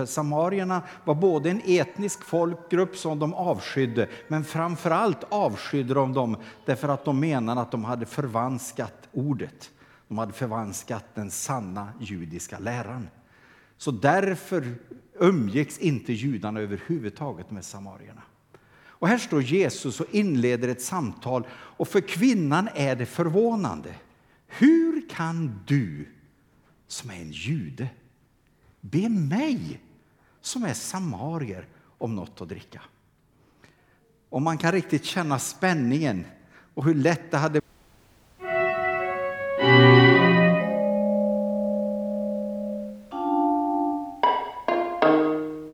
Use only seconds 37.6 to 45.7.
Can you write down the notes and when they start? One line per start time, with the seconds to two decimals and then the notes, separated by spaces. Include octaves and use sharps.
38.42 F#4 E5
39.00 C#5
39.58 B2 C#4 F#4 G4 B5
40.11 F3 D#5
40.59 G#3 C5 D5 D#5
43.11 C#4 D4 F4 F5 G5 A5
44.23 B5
44.68 F4
45.02 D#3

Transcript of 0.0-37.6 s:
samarierna var både en etnisk folkgrupp som de avskydde, men framför allt avskydde de dem därför att de menade att de hade förvanskat ordet. De hade förvanskat den sanna judiska läran. Så därför umgicks inte judarna överhuvudtaget med samarierna. Och här står Jesus och inleder ett samtal och för kvinnan är det förvånande. Hur kan du som är en jude be mig som är samarier om något att dricka? Och man kan riktigt känna spänningen och hur lätt det hade